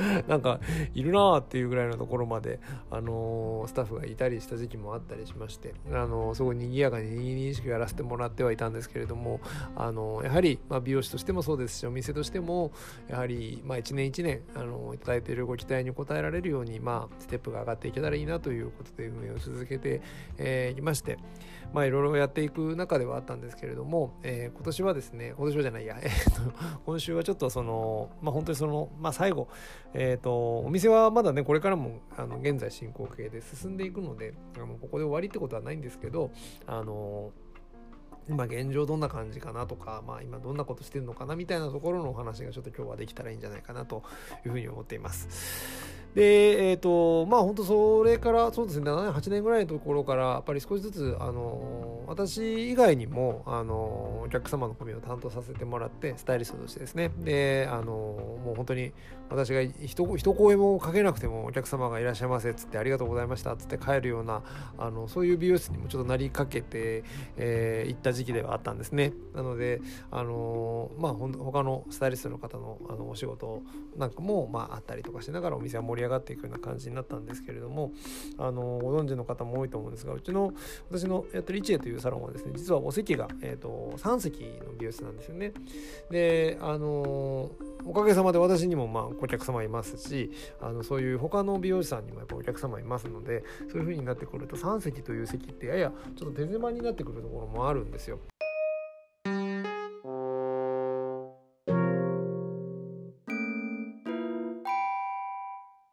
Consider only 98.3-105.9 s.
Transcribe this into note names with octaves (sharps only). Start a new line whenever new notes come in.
D#5
G3
G#4
C3
C3 F3 A#4 C#5
A3 A#3 C#4 D7
A#3 E4 F4 B4
G5 B5 D7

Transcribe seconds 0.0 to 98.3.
なんかいるなーっていうぐらいのところまで、あのー、スタッフがいたりした時期もあったりしまして、あのー、すごい賑やかににぎにしくやらせてもらってはいたんですけれども、あのー、やはり、まあ、美容師としてもそうですしお店としても やはり、まあ、1年1年、あのいただいているご期待に応えられるように、まあ、ステップが上がっていけたらいいなということで運営を続けてい、えー、きまして、まあ、いろいろやっていく中ではあったんですけれども、えー、今年はですね今年はじゃないや、 えー、と今週はちょっとその、まあ、本当にその、まあ、最後、えーと、お店はまだねこれからもあの現在進行形で進んでいくのであのここで終わりってことはないんですけどあの今現状どんな感じかなとか、まあ、今どんなことしてるのかなみたいなところのお話がちょっと今日はできたらいいんじゃないかなというふうに思っています。でえっ、ー、とまあ本当それからそうですね7年8年ぐらいのところからやっぱり少しずつあの私以外にもあのお客様の髪を担当させてもらってスタイリストとしてですねであのもう本当に 私が一声もかけなくてもお客様がいらっしゃいませっつってありがとうございましたっつって帰るようなあのそういう美容室にもちょっとなりかけて、えー、行った時期ではあったんですね。なのであのまあ他のスタイリストの方のあのお仕事なんかも、まあ、あったりとかしながらお店は盛り上がっていくような感じになったんですけれどもあのご存知の方も多いと思うんですがうちの 私のやってるイチエというサロンはですね実はお席が、えーと、3席の美容室なんですよね。であのおかげさまで私にもまあお客様いますし あのそういう他の美容師さんにもやっぱお客様いますのでそういう風になってくると3席という席ってややちょっと手狭になってくるところもあるんですよ。